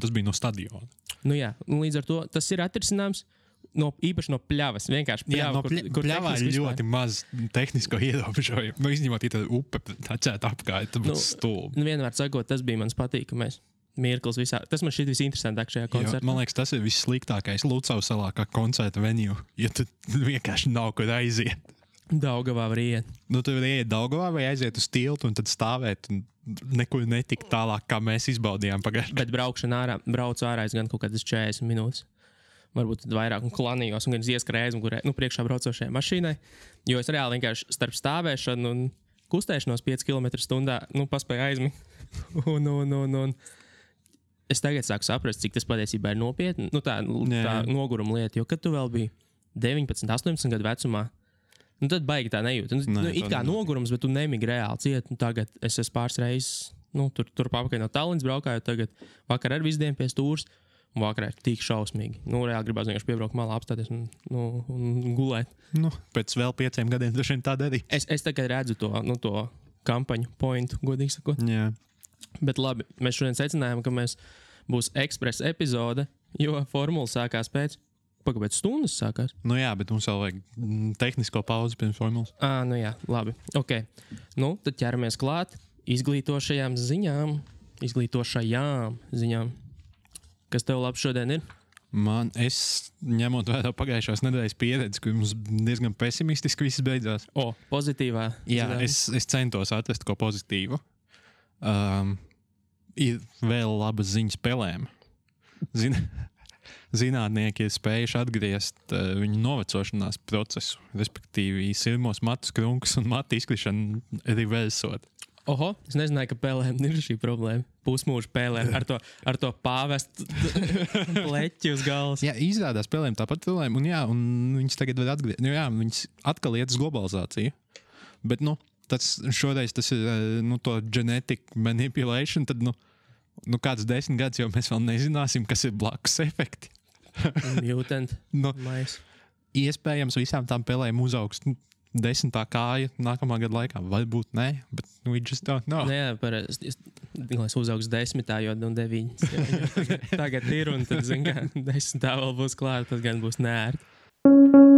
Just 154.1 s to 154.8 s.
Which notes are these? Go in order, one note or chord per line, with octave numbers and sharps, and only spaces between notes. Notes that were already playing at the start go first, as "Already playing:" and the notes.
C#4
C#4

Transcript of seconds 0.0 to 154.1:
tas bija no stadiona. Nu, jā, līdz ar to tas ir atrisināms. No, īpaši no pļavas. Vienkārši Jā, pļava, no kur- pļa- kur pļavā tehniski ir vispār- ļoti maz tehnisko ierobežojumu. Nu, izņemot, ja tā upe apkārt, tad būs Nu, stulbi. Nu, vienmēr sakot, tas bija mans patīkamais mirklis visā. Tas man šķiet visinteresantākais šajā koncertā. man liekas, tas ir vissliktākais Lucas salā, kā koncerta venue. Ja tu vienkārši nav kur aiziet. Daugavā var iet. Nu, tu vari iet Daugavā vai aiziet uz tiltu un tad stāvēt un nekur netikt tālāk, kā mēs izbaudījām pagājušajā Bet braukšana ārā, braucu ārā es gan kaut kādas 40 minūtes. Varbūt vairāk un klanījos, un gan ieskrēju aizmugurē, nu, priekšā braucošajai mašīnai. Jo es reāli vienkārši starp stāvēšanu un kustēšanos 5 km/h nu, paspēju aizmigt. un, un, un, un es tagad sāku saprast, cik tas patiesībā ir nopietni. Nu, tā Jā. tā noguruma lieta, jo kad tu vēl biji 19, 18 gadu vecumā. Nu, tad baigi tā nejūt. Nu, Nē, nu, it kā nogurums, bet tu nemigi reāli ciet. Nu, tagad es esmu pāris reizes nu, tur, tur pakaļ no Tallinas braukājot. Tagad vakar ar visdien pie stūres. Un vakarā ir tik šausmīgi. Nu, reāli gribās vienkārši piebraukt malā, apstāties un, nu, un gulēt. Nu, pēc vēl pieciem gadiem droši vien tā darīja. Es, es tagad redzu to, nu, to kampaņu pointu, godīgi sakot. Jā. Bet labi, mēs šodien secinājām, ka mēs būs ekspresa epizode, jo formula sākās pēc. Pagaidām, stundas sākās. Nu, jā, bet mums vēl vajag mm, tehnisko pauzi pirms formulas. Ah, nu jā, labi. Okay. Nu, tad ķeramies klāt izglītošajām ziņām. Izglītošajām ziņām. Kas tev labi šodien ir? Man, es ņemot vērā pagājušās nedēļas pieredzi, ka mums diezgan pesimistiski viss beidzās. O, pozitīvā. Jā, ziņā. es, es centos atrast ko pozitīvu. Um, ir vēl labas ziņas spēlēm. Zini, zinātnieki ir spējuši atgriezt uh, viņu novecošanās procesu, respektīvi, sirmos matus krunkus un matu izkrišanu reversot. Oho, es nezināju, ka pēlēm ir šī problēma. Pusmūža pēlēm ar to, ar to pāvestu pleķi uz galvas. Jā, izrādās spēlēm tāpat problēma, un, jā, un viņas tagad var atgriezt. Nu, jā, viņas atkal iet uz globalizāciju. Bet, nu, tas šoreiz tas ir eh, nu, to genetic manipulation. Tad, nu, nu, kāds desmit gadus jau mēs vēl nezināsim, kas ir blakus efekti. Mutant. Nu, Mais. iespējams, visām tām spēlēm uzaugs nu, desmitā kāja nākamā gada laikā. Varbūt nē, bet nu, we just don't know. Nē, jā, parasti. Es uzaugu desmitā, jo nu, deviņas. jau- Tagad, ir, un tad, zin, kā, desmitā vēl būs klāta. Tas gan būs nērti.